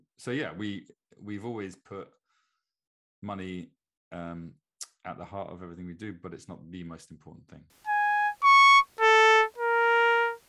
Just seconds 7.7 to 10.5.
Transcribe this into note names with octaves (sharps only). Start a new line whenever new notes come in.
G#5
C#6
A4
A#4